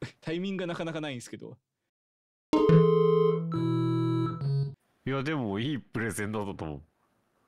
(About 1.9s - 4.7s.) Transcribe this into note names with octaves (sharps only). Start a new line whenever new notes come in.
D#4 G#4 A4 C6
E3
B2 E4 E6
C#3